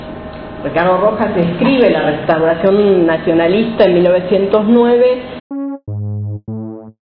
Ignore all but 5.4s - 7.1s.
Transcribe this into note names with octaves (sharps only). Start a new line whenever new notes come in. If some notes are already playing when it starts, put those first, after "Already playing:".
C#4
G#2
A2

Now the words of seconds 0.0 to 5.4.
Ricardo Rojas escribe la restauración nacionalista en 1909,